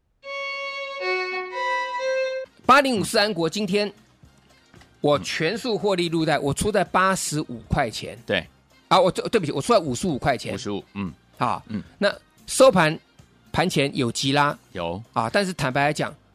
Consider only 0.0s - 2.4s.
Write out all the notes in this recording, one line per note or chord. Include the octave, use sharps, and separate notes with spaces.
C#5
F#4
C5 B5
C5